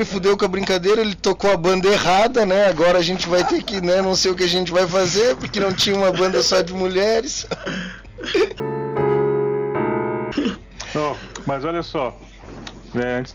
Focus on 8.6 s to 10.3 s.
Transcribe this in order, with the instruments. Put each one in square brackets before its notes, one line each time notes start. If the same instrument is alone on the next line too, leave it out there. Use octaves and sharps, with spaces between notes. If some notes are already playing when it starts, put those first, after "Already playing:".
Already playing: [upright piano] C#2 C#3 F#3 A3 [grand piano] A4
[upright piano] C#2 C#3 F#3 [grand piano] G#4
[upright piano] C#2 B2 A3 D#4 A4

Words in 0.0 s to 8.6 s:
fudeu com a brincadeira, ele tocou a banda errada, né? Agora a gente vai ter que, né? Não sei o que a gente vai fazer, porque não tinha uma banda só de mulheres.